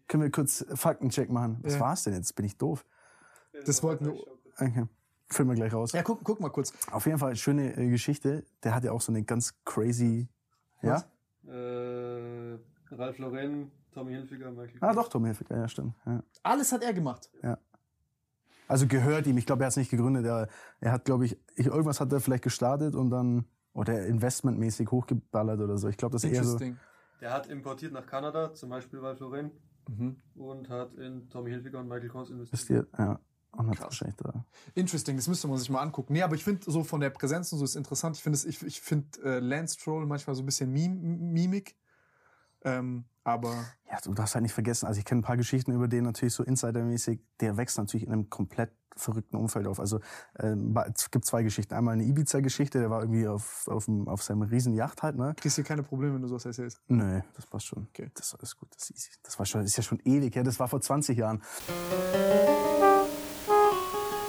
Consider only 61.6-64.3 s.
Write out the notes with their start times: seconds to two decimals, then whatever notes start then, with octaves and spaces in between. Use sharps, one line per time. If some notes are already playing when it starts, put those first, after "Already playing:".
61.68 F3
61.91 F#3
62.13 G3
62.30 G#3
62.47 D4
62.64 D#4
62.81 G4
63.49 F4 G#4
63.64 G4
63.71 F#4
63.94 G#4
64.11 G#4